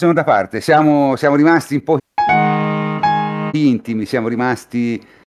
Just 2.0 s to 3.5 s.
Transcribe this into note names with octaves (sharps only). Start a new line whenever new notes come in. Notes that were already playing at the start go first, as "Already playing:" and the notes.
G#5
D#3 G#3 F#5
D#3 G#3 G#5